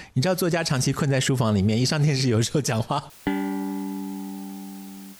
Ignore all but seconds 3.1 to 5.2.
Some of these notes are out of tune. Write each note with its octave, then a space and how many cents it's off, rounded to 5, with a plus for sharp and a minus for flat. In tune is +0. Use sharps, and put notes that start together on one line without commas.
G3 +0 D4 -40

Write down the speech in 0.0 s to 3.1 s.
你知道作家长期困在书房里面，一上电视有时候讲话